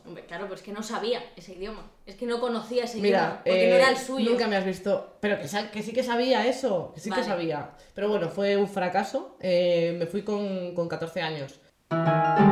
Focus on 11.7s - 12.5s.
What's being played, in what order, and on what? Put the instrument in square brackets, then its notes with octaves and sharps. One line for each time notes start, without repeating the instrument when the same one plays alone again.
[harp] E3 E4
D#3 E4 G#5
F6
D#3 G3 G#3 A4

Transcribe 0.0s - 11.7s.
Hombre, claro, pues es que no sabía ese idioma. Es que no conocía ese Mira, idioma, porque eh, no era el suyo. nunca me has visto. Pero que, que sí que sabía eso, sí Vale. que sabía. Pero bueno, fue un fracaso. eh, me fui con, con 14 años.